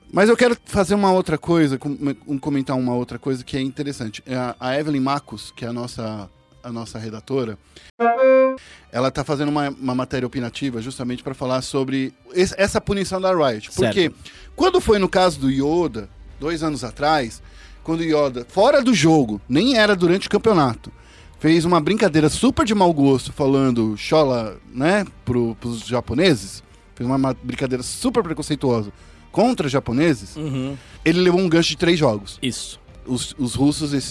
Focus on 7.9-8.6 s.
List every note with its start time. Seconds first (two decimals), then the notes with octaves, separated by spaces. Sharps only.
8.00 A#3
8.17 C4